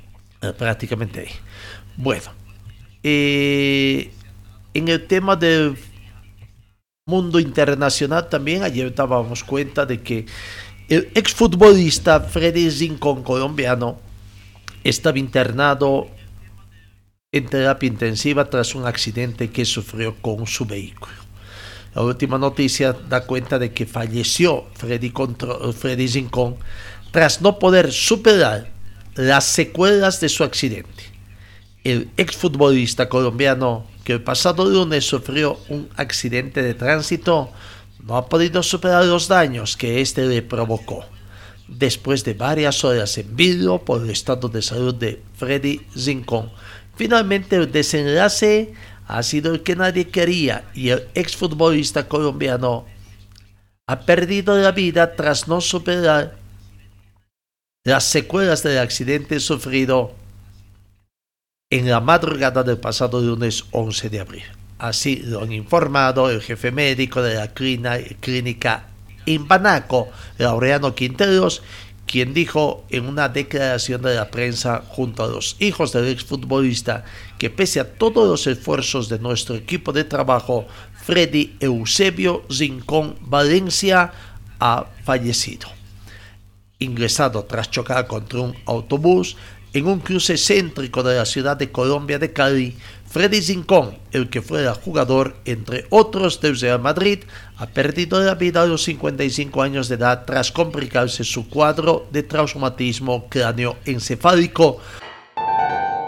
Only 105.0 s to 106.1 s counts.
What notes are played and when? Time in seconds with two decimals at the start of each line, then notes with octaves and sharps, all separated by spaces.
105.37 A5
105.48 G5
105.59 F#5
105.69 G5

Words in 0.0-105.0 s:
eh, prácticamente ahí. Bueno, eh, en el tema del mundo internacional también, ayer dábamos cuenta de que el exfutbolista Freddy Zincon, colombiano, estaba internado en terapia intensiva tras un accidente que sufrió con su vehículo. La última noticia da cuenta de que falleció Freddy, Freddy Zincón tras no poder superar las secuelas de su accidente. El exfutbolista colombiano que el pasado lunes sufrió un accidente de tránsito no ha podido superar los daños que éste le provocó. Después de varias horas en vídeo por el estado de salud de Freddy Zincon. Finalmente el desenlace ha sido el que nadie quería y el exfutbolista colombiano ha perdido la vida tras no superar las secuelas del accidente sufrido en la madrugada del pasado lunes 11 de abril. Así lo han informado el jefe médico de la clínica Imbanaco, Laureano Quinteros, quien dijo en una declaración de la prensa junto a los hijos del exfutbolista que pese a todos los esfuerzos de nuestro equipo de trabajo, Freddy Eusebio Zincón Valencia ha fallecido. Ingresado tras chocar contra un autobús en un cruce céntrico de la ciudad de Colombia de Cali, Freddy Zincón, el que fuera jugador, entre otros, del Real Madrid, ha perdido la vida a los 55 años de edad tras complicarse su cuadro de traumatismo cráneoencefálico